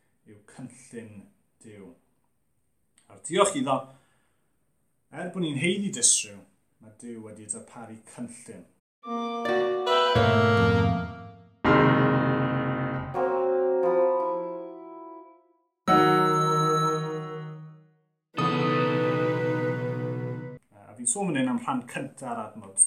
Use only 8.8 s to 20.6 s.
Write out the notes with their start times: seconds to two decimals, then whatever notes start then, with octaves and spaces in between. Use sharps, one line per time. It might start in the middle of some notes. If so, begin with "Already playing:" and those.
9.05 A#3 D6
9.45 F#4 D5
9.87 B4 E5 G5
10.15 G#2 B2 D#3 A3 A#3 C#5 E5
10.57 F2
11.65 F#1 C3 D#3 G#3 C6 F6
13.14 F#3 A#3 C4
13.83 F3 B5
14.20 E4
15.88 D#3 F#3 D#4 F#5 E6
18.38 B1 C#3 E3 B3 D#4 A4 B4 D#6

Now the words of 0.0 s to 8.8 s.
yw cynllun Dyw. A'r diolch iddo, er bod ni'n heiddi disrhyw, mae Dyw wedi darparu cynllun.